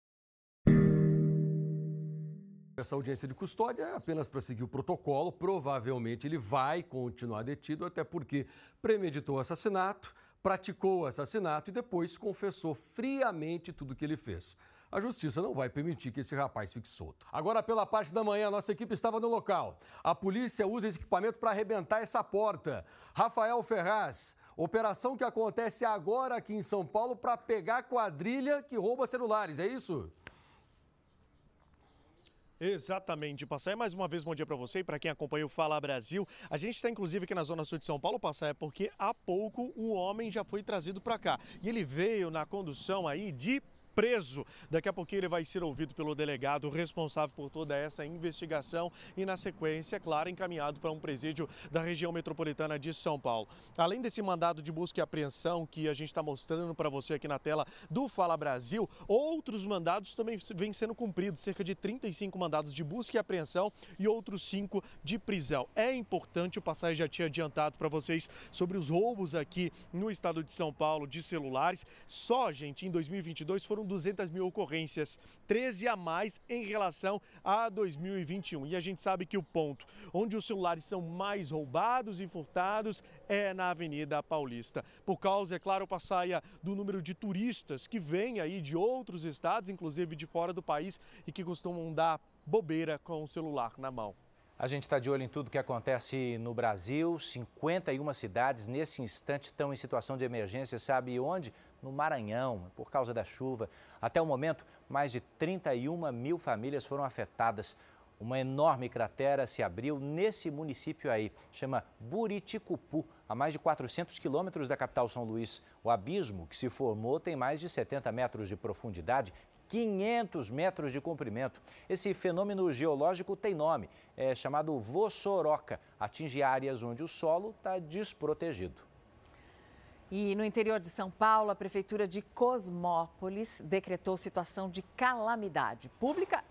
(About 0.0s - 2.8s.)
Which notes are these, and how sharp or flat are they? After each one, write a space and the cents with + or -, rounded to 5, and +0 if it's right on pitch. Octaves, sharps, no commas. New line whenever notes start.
D#3 +0 G3 +0 A#3 +0